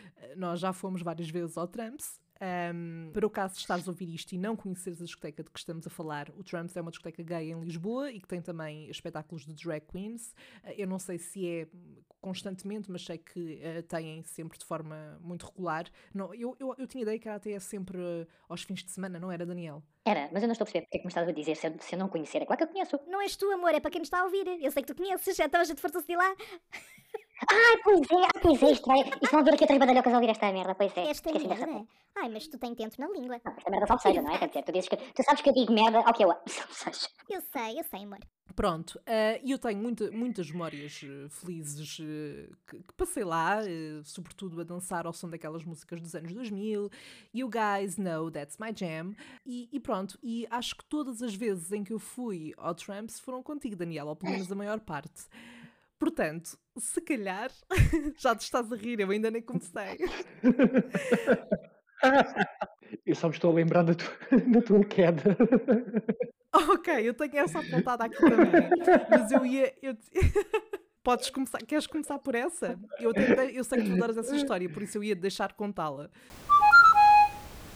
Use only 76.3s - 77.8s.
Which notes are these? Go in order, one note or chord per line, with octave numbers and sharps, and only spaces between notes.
D6
G#5
F6
E6
G#5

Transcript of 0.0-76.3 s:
eh, nós já fomos várias vezes ao Tramps. Ahm, para o caso de estares a ouvir isto e não conheceres a discoteca de que estamos a falar, o Tramps é uma discoteca gay em Lisboa e que tem também espetáculos de drag queens. Eh, Eu não sei se é constantemente, mas sei que eh, têm sempre de forma muito regular. Não, eu, eu, eu tinha ideia que era até sempre eh, aos fins de semana, não era, Daniel? Era, mas eu não estou a perceber porque é que me estás a dizer se eu, se eu não conhecer. É claro que eu conheço. Não és tu, amor, é para quem nos está a ouvir. Eu sei que tu conheces, então a gente fartou-se de lá. Ah, pois é, ah, pois é, isto vai. Isto vão ver aqui outras badalhocas a ouvir esta merda, pois é. Esta Esqueci dessa merda. parte. Ai, mas tu tens dentro na língua. Não, esta merda só seja, não é? Quer dizer, tu, dizes que, tu sabes que eu digo merda ao que eu. Só seja. Eu sei, eu sei, amor. Pronto, e eu tenho muita- muitas memórias eh, felizes eh, que, que passei lá, eh, sobretudo a dançar ao som daquelas músicas dos anos 2000. You guys know that's my jam. E, e pronto, e acho que todas as vezes em que eu fui ao Tramps foram contigo, Daniela, ou pelo menos a maior parte. Portanto, se calhar, já te estás a rir, eu ainda nem comecei. Eu só me estou a lembrar da tua, da tua queda. Ok, eu tenho essa apontada aqui também. Mas eu ia. eu Podes começar. Queres começar por essa? Eu, eu sei que tu adoras essa história, por isso eu ia deixar contá-la